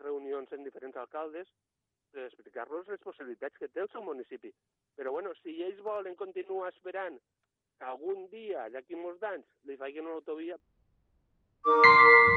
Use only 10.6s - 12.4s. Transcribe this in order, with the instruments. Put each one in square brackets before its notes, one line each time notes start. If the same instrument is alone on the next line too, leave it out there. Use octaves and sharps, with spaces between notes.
[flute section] D#4 A#4 D6
[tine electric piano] C6 B6 C7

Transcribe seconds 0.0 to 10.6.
reunions en diferents alcaldes explicar-los les possibilitats que té el seu municipi. Però, bueno, si ells volen continuar esperant que algun dia, d'aquí molts anys, li facin una autovia,